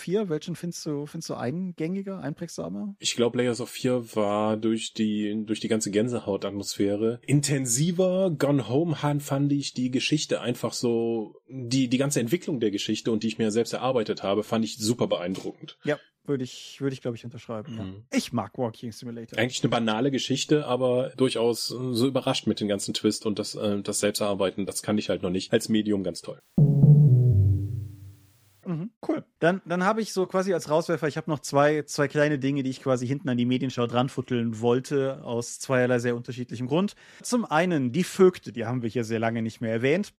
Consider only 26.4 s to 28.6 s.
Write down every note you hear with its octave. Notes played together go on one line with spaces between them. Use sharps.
C#3
D3
B2
G2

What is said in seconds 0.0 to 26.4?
Fear, welchen findest du, findest du eingängiger, einprägsamer? Ich glaube, Layers of Fear war durch die, durch die ganze Gänsehaut-Atmosphäre intensiver. Gone Home fand ich die Geschichte einfach so, die, die ganze Entwicklung der Geschichte und die ich mir selbst erarbeitet habe, fand ich super beeindruckend. Ja, würde ich, würde ich glaube ich unterschreiben. Mhm. Ja. Ich mag Walking Simulator. Eigentlich eine banale Geschichte, aber durchaus so überrascht mit dem ganzen Twist und das, äh, das Selbsterarbeiten, das kann ich halt noch nicht. Als Medium ganz toll.